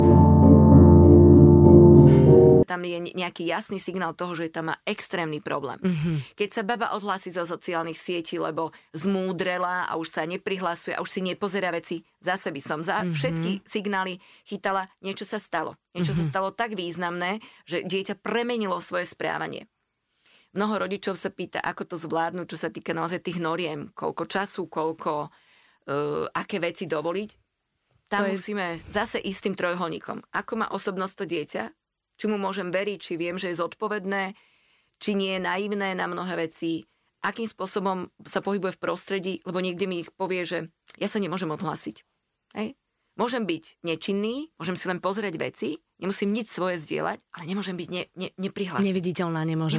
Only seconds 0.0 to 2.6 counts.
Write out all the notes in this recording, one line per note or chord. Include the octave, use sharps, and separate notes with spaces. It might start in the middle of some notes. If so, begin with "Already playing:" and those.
Already playing: F2 D3 F3 A3 D4
F2
D3 F3 A3 D4
F2
D3 F3 A3 D4
F2
D3 F3 A3 D4
C3
D#3 F#3 A#3